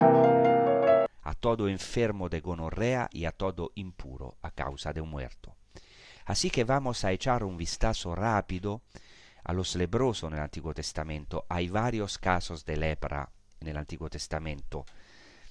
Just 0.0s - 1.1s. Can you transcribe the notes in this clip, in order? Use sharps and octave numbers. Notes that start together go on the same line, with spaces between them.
C3 E3 A#3 G5
F5
F5
C#5
C#5
E5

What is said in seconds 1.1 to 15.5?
a todo enfermo de gonorrea y a todo impuro a causa de un muerto. Así que vamos a echar un vistazo rápido a los leprosos en el Antiguo Testamento. Hay varios casos de lepra en el Antiguo Testamento.